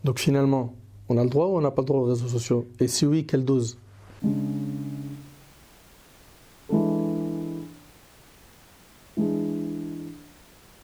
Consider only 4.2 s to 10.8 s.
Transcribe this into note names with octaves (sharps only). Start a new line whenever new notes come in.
C#3 G#3 D4
E3 G#3 D4 A4
E3 G#3 D4 G#4